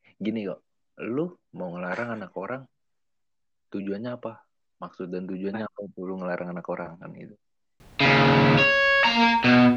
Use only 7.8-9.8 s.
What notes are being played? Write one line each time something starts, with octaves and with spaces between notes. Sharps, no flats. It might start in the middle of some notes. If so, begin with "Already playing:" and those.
D#2 C#3
C#5
A#3 A#5
B2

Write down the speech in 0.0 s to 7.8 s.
gini kok. lu mau ngelarang anak orang tujuannya apa maksud dan tujuannya apa untuk lu ngelarang anak orang kan gitu